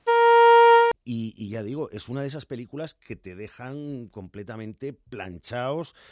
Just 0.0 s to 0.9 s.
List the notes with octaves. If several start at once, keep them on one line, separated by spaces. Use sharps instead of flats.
A#4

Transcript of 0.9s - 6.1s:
y, ya digo, es una de esas películas que te dejan completamente planchados